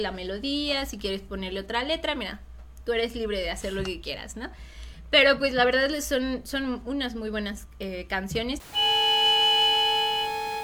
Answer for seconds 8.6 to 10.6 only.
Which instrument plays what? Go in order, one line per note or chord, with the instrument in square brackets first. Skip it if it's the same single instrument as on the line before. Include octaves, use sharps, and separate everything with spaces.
[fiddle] A4 G#5 [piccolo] F#7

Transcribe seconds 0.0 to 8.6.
la melodía, si quieres ponerle otra letra, mira, tú eres libre de hacer lo que quieras, ¿no? Pero pues la verdad son, son unas muy buenas eh, canciones.